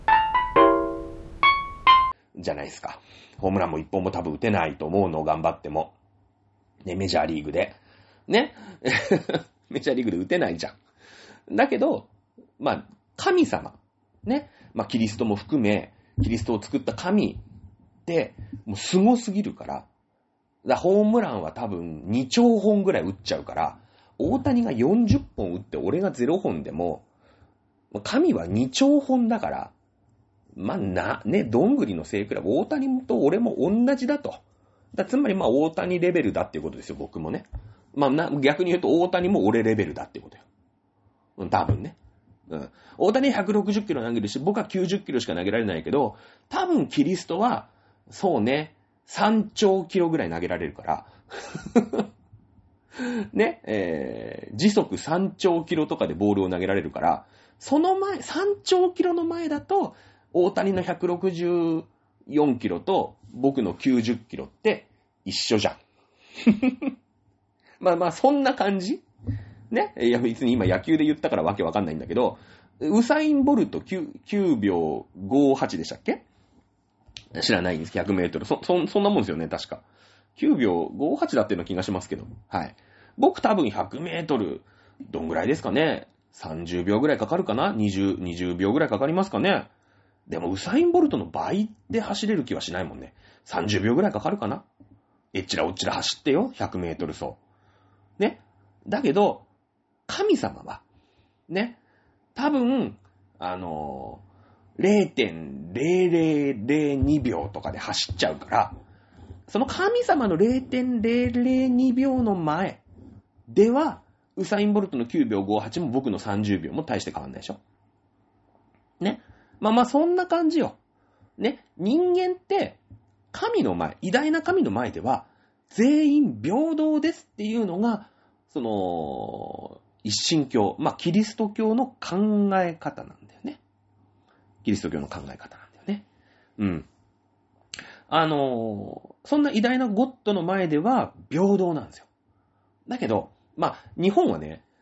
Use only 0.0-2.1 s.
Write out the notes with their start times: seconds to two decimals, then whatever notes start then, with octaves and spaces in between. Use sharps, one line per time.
0.08 A5
0.12 A#5
0.34 B5
0.56 E4 G4 A#4 C#5 C6
1.43 C#6
1.87 C6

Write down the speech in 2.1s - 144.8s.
じゃないですか。ホームランも1本も多分打てないと思うのを、頑張っても。ね、メジャーリーグで。ね。メジャーリーグで打てないじゃん。だけど、まあ、神様。ね。まあ、キリストも含め、キリストを作った神って、もう凄すぎるから。だホームランは多分2兆本ぐらい打っちゃうから、大谷が40本打って俺が0本でも、神は2兆本だから、まあ、な、ね、どんぐりの背比べ、大谷と俺も同じだと。だつまりまあ大谷レベルだっていうことですよ、僕もね。まあな、逆に言うと大谷も俺レベルだってことよ。うん、多分ね。うん。大谷160キロ投げるし、僕は90キロしか投げられないけど、多分キリストは、そうね、3兆キロぐらい投げられるから、ね、えー、時速3兆キロとかでボールを投げられるから、その前、3兆キロの前だと、大谷の164キロと僕の90キロって 一緒じゃん。まあまあ、そんな感じね。いや、別に今野球で言ったからわけわかんないんだけど、ウサイン・ボルト 9, 9秒58でしたっけ？知らないんです。100メートル。そ、そ、そんなもんですよね、確か。9秒58だっていうの気がしますけど。はい。僕多分100メートル、どんぐらいですかね ?30 秒ぐらいかかるかな ?20、20秒ぐらいかかりますかね でも、ウサイン・ボルトの倍で走れる気はしないもんね。30秒ぐらいかかるかな えっちらおっちら走ってよ、100メートル走。ね。だけど、神様は、ね。多分、あのー、0.0002秒とかで走っちゃうから、その神様の0.002秒の前 では、ウサインボルトの9秒58も僕の30秒も大して変わんないでしょ。ね。まあまあそんな感じよ。ね。人間って、神の前、偉大な神の前では、全員平等ですっていうのが、その、一神教、まあキリスト教の考え方なんだよね。キリスト教の考え方なんだよね。うん。あの、そんな偉大なゴッドの前では平等なんですよ。だけど、まあ、日本はね、